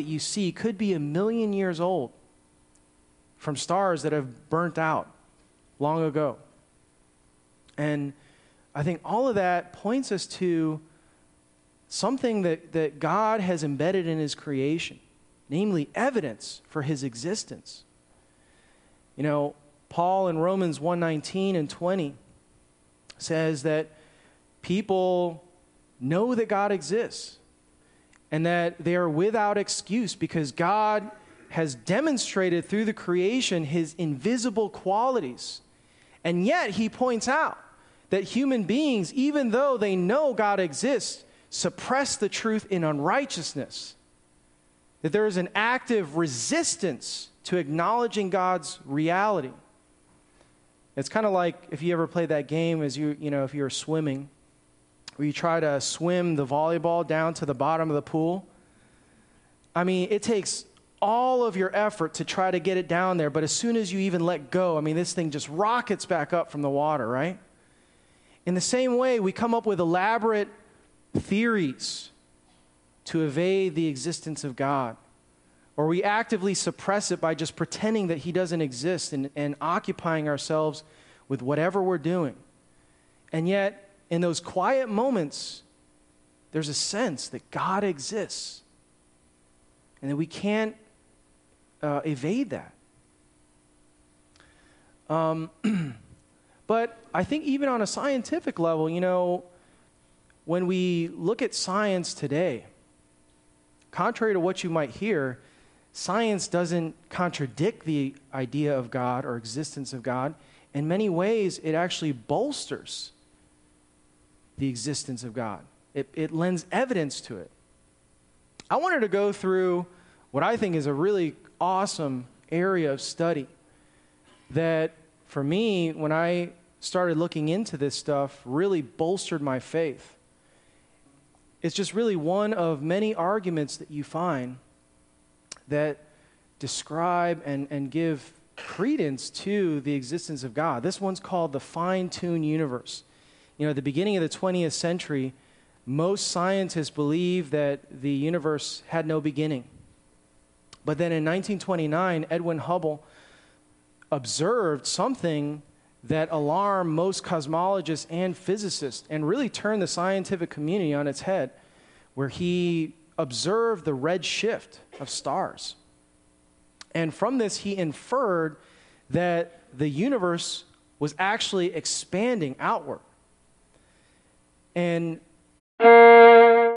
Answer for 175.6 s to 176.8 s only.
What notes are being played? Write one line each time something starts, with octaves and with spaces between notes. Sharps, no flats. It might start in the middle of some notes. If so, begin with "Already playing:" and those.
A#3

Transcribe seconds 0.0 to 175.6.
you see could be a million years old from stars that have burnt out long ago. And I think all of that points us to something that, that God has embedded in his creation, namely evidence for his existence. You know, Paul in Romans 119 and 20 says that people know that God exists and that they are without excuse because God has demonstrated through the creation his invisible qualities. And yet, he points out that human beings, even though they know God exists, suppress the truth in unrighteousness. That there is an active resistance to acknowledging God's reality. It's kind of like if you ever played that game as you, you know, if you're swimming, where you try to swim the volleyball down to the bottom of the pool. I mean, it takes all of your effort to try to get it down there, but as soon as you even let go, I mean, this thing just rockets back up from the water, right? In the same way, we come up with elaborate theories to evade the existence of God. Or we actively suppress it by just pretending that He doesn't exist and, and occupying ourselves with whatever we're doing. And yet, in those quiet moments, there's a sense that God exists and that we can't uh, evade that. Um, but I think even on a scientific level, you know, when we look at science today, contrary to what you might hear, science doesn't contradict the idea of God or existence of God. In many ways, it actually bolsters the existence of God, it, it lends evidence to it. I wanted to go through what I think is a really awesome area of study that, for me, when I started looking into this stuff, really bolstered my faith. It's just really one of many arguments that you find that describe and, and give credence to the existence of God. This one's called the fine tuned universe. You know, at the beginning of the 20th century, most scientists believed that the universe had no beginning. But then in 1929, Edwin Hubble observed something that alarmed most cosmologists and physicists and really turned the scientific community on its head, where he observed the red shift of stars. And from this, he inferred that the universe was actually expanding outward. And